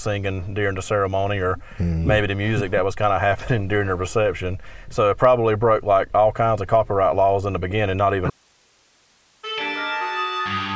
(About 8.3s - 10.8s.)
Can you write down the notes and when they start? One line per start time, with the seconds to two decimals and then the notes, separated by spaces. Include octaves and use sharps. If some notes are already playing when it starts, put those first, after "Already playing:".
9.44 A4
9.58 G3 A#3 D4 A5 G#6 B6 D7
9.76 G#3 D#4 A#4 D6 F6 A#6
10.01 F#4 D#6
10.47 G2 G#6 F7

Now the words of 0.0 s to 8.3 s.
singing during the ceremony or maybe the music that was kind of happening during the reception. So it probably broke like all kinds of copyright laws in the beginning, not even